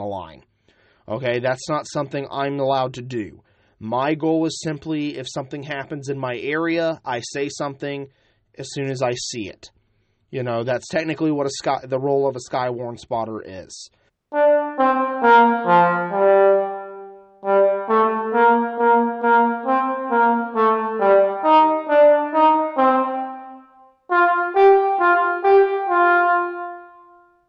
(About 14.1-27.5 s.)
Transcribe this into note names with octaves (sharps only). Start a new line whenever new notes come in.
D4
C4
A#3
F3
G3
G3
A3
A#3
A#3
A#3
C4
A#3
A3
G3
D#4
D4
D#4
C4
F4
G4
F4
G4
F4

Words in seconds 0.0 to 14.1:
line. Okay, that's not something I'm allowed to do. My goal is simply if something happens in my area, I say something as soon as I see it. You know, that's technically what a sky, the role of a skywarn spotter is.